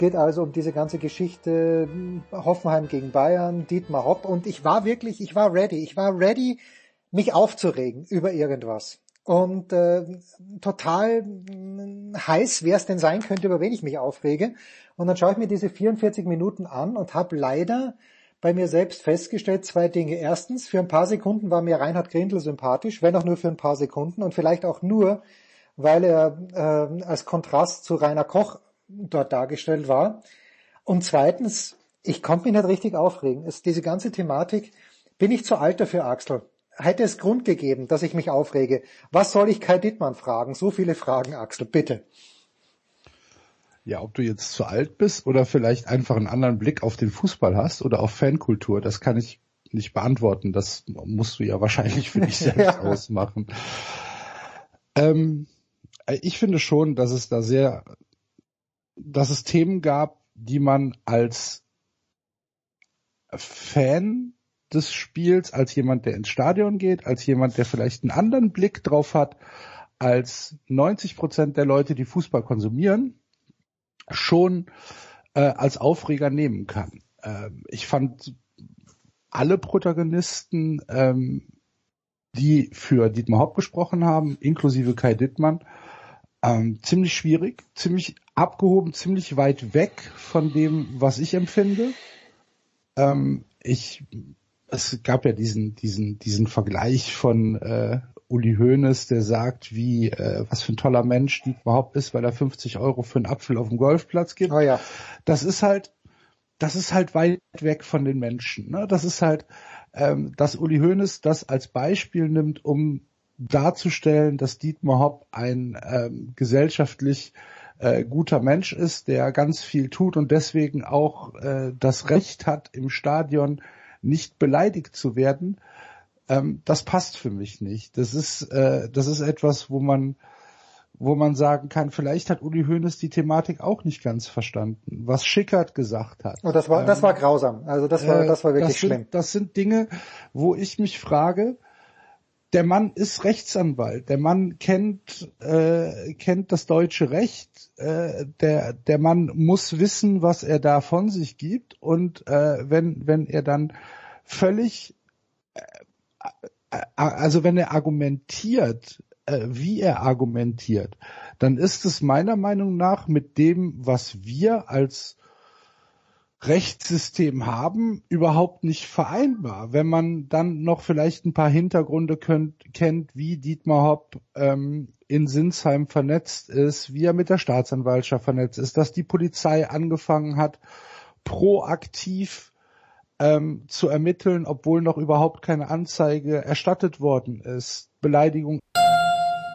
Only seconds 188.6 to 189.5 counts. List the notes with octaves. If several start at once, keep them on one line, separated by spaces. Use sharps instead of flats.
F5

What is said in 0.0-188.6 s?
geht also um diese ganze Geschichte Hoffenheim gegen Bayern, Dietmar Hopp und ich war wirklich, ich war ready, ich war ready, mich aufzuregen über irgendwas. Und äh, total mh, heiß, wer es denn sein könnte, über wen ich mich aufrege. Und dann schaue ich mir diese 44 Minuten an und habe leider bei mir selbst festgestellt zwei Dinge. Erstens, für ein paar Sekunden war mir Reinhard Grindl sympathisch, wenn auch nur für ein paar Sekunden und vielleicht auch nur, weil er äh, als Kontrast zu Rainer Koch dort dargestellt war. Und zweitens, ich konnte mich nicht richtig aufregen. Es, diese ganze Thematik, bin ich zu alt dafür, Axel? Hätte es Grund gegeben, dass ich mich aufrege? Was soll ich Kai Dittmann fragen? So viele Fragen, Axel, bitte. Ja, ob du jetzt zu alt bist oder vielleicht einfach einen anderen Blick auf den Fußball hast oder auf Fankultur, das kann ich nicht beantworten. Das musst du ja wahrscheinlich für dich selbst ausmachen. Ähm, ich finde schon, dass es da sehr, dass es Themen gab, die man als Fan des Spiels, als jemand, der ins Stadion geht, als jemand, der vielleicht einen anderen Blick drauf hat, als 90 Prozent der Leute, die Fußball konsumieren, schon äh, als Aufreger nehmen kann. Ähm, ich fand alle Protagonisten, ähm, die für Dietmar Hopp gesprochen haben, inklusive Kai Dittmann, ähm, ziemlich schwierig, ziemlich abgehoben, ziemlich weit weg von dem, was ich empfinde. Ähm, ich es gab ja diesen, diesen, diesen Vergleich von äh, Uli Hoeneß, der sagt, wie, äh, was für ein toller Mensch die überhaupt ist, weil er 50 Euro für einen Apfel auf dem Golfplatz gibt. Oh ja. Das ist halt, das ist halt weit weg von den Menschen. Ne? Das ist halt, ähm, dass Uli Hoeneß das als Beispiel nimmt, um darzustellen, dass Dietmar Hopp ein ähm, gesellschaftlich äh, guter Mensch ist, der ganz viel tut und deswegen auch äh, das Recht hat, im Stadion nicht beleidigt zu werden, ähm, das passt für mich nicht. Das ist, äh, das ist etwas, wo man, wo man sagen kann, vielleicht hat Uli Hoeneß die Thematik auch nicht ganz verstanden, was Schickert gesagt hat. Oh, das war, ähm, das war grausam. Also das war, das war wirklich das sind, schlimm. Das sind Dinge, wo ich mich frage, der Mann ist Rechtsanwalt, der Mann kennt äh, kennt das deutsche Recht, äh, der der Mann muss wissen, was er da von sich gibt und äh, wenn wenn er dann völlig äh, also wenn er argumentiert, äh, wie er argumentiert, dann ist es meiner Meinung nach mit dem, was wir als Rechtssystem haben, überhaupt nicht vereinbar. Wenn man dann noch vielleicht ein paar Hintergründe könnt, kennt, wie Dietmar Hopp ähm, in Sinsheim vernetzt ist, wie er mit der Staatsanwaltschaft vernetzt ist, dass die Polizei angefangen hat, proaktiv ähm, zu ermitteln, obwohl noch überhaupt keine Anzeige erstattet worden ist. Beleidigung